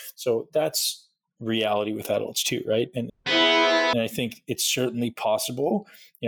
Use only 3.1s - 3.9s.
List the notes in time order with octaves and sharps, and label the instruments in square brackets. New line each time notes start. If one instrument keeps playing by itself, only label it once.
[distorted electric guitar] B3 [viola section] E4 G#4 C5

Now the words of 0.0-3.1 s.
So that's reality with adults too, right? And,